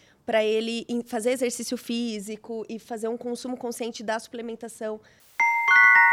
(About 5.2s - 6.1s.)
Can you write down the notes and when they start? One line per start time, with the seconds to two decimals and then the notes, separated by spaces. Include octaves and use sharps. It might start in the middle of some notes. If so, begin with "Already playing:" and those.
5.40 A#5 C7
5.68 C#6 F#6 C7
5.76 B6
5.84 C7
5.95 A#5 A#6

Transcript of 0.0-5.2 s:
para ele fazer exercício físico e fazer um consumo consciente da suplementação